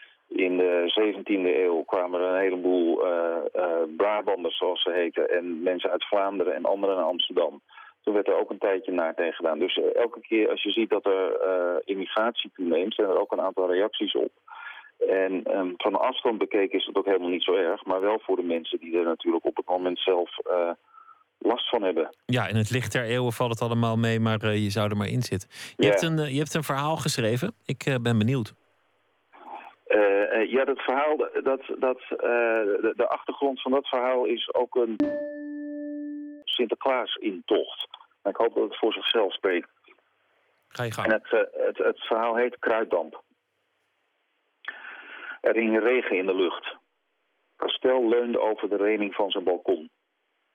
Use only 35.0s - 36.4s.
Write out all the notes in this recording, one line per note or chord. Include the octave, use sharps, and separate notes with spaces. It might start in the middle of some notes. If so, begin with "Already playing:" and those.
Already playing: D4